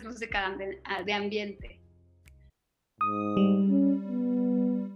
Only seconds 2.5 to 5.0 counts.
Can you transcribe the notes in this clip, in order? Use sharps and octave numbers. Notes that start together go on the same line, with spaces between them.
G#2 D#6
G3
C#4
B3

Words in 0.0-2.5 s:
música de ambiente.